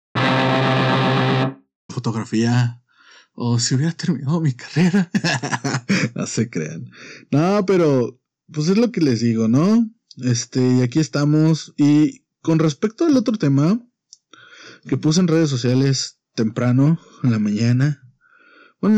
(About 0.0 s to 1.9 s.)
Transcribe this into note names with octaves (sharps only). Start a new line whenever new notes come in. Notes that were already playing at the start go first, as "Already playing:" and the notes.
B1 C3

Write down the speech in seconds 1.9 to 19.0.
fotografía o si hubiera terminado mi carrera. no se crean. No, pero pues es lo que les digo, ¿no? Este, y aquí estamos. Y con respecto al otro tema que puse en redes sociales temprano, en la mañana. Bueno,